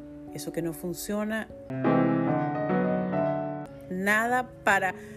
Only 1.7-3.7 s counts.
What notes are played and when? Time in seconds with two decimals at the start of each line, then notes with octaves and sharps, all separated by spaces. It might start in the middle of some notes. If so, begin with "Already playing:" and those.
Already playing: C3 E5
1.84 E3 G#3 C4 D#5
2.27 D3 D#5
2.55 D#5
2.69 F#3 B3
2.84 D#5
3.12 D3 E5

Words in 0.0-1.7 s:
Eso que no funciona